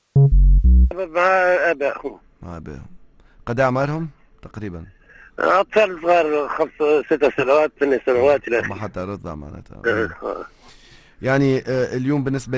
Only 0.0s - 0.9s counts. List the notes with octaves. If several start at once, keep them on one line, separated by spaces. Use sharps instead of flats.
C#3
F#1
B1